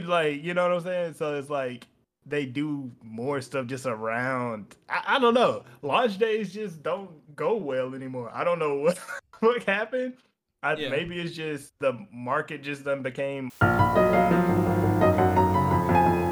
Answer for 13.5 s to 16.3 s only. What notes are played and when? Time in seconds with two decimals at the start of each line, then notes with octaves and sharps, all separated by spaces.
13.61 A#1 F6
13.79 A#1 B5
13.95 F#3 D#5
14.13 F#3 F5
14.31 F3
14.49 G#1
14.67 G#1
14.83 G#1
15.01 F#2 D#5
15.18 F#2 F#5
15.36 F#2 A#5
15.54 C#3 B5
15.71 F2 B5
15.89 F2
15.95 G#5
16.06 F2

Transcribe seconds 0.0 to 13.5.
like you know what I'm saying. So it's like they do more stuff just around. I, I don't know. Launch days just don't go well anymore. I don't know what what happened. I, Yeah. Maybe it's just the market just then became